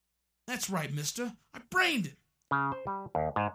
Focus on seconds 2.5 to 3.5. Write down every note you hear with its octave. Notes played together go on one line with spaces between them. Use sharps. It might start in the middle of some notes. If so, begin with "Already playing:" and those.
C#3
C5
G3
D#2
G#2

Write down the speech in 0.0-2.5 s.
That's right, mister. I brained him.